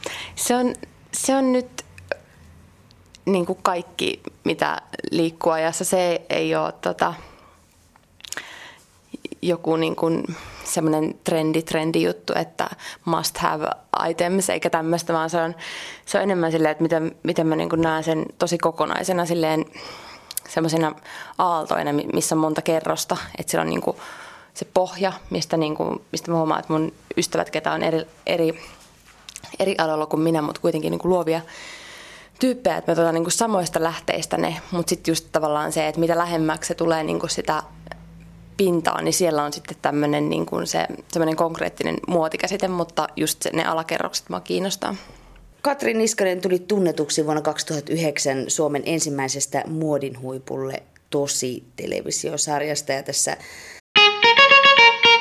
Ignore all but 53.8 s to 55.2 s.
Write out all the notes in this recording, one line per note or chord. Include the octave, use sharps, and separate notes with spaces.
G#4
A#4
C#5
C#5
C#5
A#4
A#4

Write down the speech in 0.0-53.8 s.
Se on, se on nyt niin kuin kaikki, mitä liikkuu ajassa. Se ei ole tota, joku niin kuin semmoinen trendi, trendi juttu, että must have items, eikä tämmöistä, vaan se on, se on enemmän silleen, että miten, miten mä niin näen sen tosi kokonaisena silleen semmoisena aaltoina, missä on monta kerrosta, että siellä on niin kuin se pohja, mistä, niin kuin, mistä mä huomaan, että mun ystävät, ketä on eri, eri, eri aloilla kuin minä, mutta kuitenkin niin kuin luovia tyyppejä, että me tuota, niin kuin samoista lähteistä ne, mutta sitten just tavallaan se, että mitä lähemmäksi se tulee niin kuin sitä pintaan, niin siellä on sitten tämmöinen niin kuin se, semmoinen konkreettinen muotikäsite, mutta just se, ne alakerrokset mua kiinnostaa. Katri Niskanen tuli tunnetuksi vuonna 2009 Suomen ensimmäisestä muodin huipulle tosi televisiosarjasta ja tässä